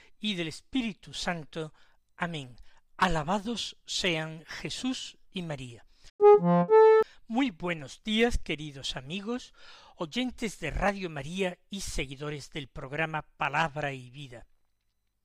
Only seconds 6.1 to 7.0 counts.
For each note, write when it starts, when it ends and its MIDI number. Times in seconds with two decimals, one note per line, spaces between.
6.22 6.34 68
6.40 6.61 53
6.71 7.00 69